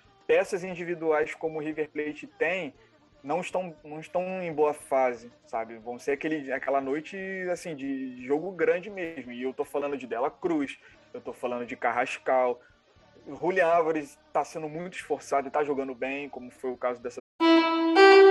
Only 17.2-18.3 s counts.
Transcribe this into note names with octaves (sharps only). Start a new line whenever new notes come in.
E4
G4